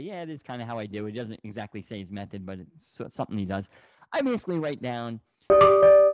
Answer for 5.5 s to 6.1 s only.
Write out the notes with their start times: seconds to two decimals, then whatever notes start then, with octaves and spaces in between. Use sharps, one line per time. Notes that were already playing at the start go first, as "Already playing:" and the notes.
Already playing: G4 D5 D#6
5.61 G4 D6
5.83 D5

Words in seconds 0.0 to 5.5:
yeah, this is kind of how I do it. Doesn't exactly say his method, but it's something he does. I basically write down